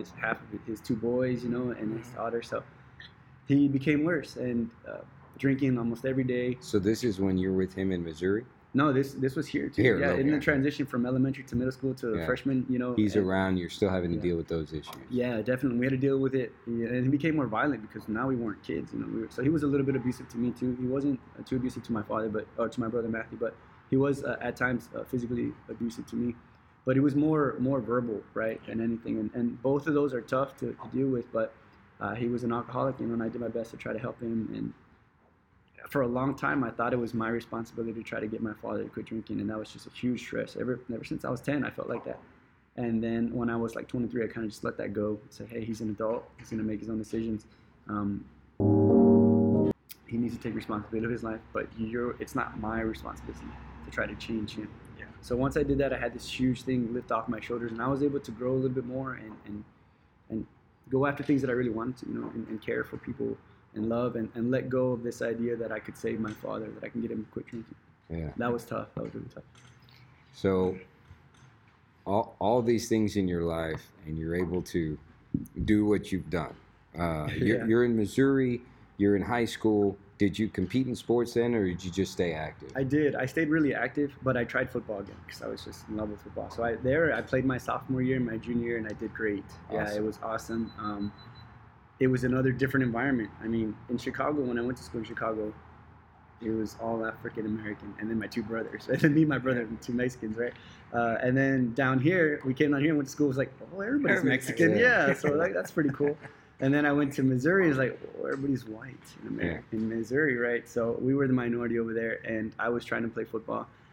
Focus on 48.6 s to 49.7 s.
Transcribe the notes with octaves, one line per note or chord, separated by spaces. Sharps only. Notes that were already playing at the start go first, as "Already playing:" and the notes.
Already playing: G#2 G3 A#3 C#4 G4
G#2 G3 A#3 C#4 G4
D#3 G#3 C4 D#4 G4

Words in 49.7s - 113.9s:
he needs to take responsibility of his life, but you're, it's not my responsibility to try to change him. Yeah. So once I did that, I had this huge thing lift off my shoulders, and I was able to grow a little bit more and and, and go after things that I really wanted to, you know, and, and care for people and love and, and let go of this idea that I could save my father, that I can get him to quit drinking. Yeah. That was tough. That was really tough. So all all these things in your life, and you're able to do what you've done. Uh, you're, Yeah. you're in Missouri. You're in high school. Did you compete in sports then, or did you just stay active? I did. I stayed really active, but I tried football again because I was just in love with football. So I, there, I played my sophomore year, and my junior year, and I did great. Yeah, it was awesome. Um, it was another different environment. I mean, in Chicago, when I went to school in Chicago, it was all African American, and then my two brothers, and then me, and my brother, and two Mexicans, right? Uh, and then down here, we came down here and went to school. It was like, oh, everybody's Everybody's Mexican, Mexican. yeah. So like, that's pretty cool. And then I went to Missouri. It's like, oh, everybody's white in America, in Missouri, right? So we were the minority over there, and I was trying to play football.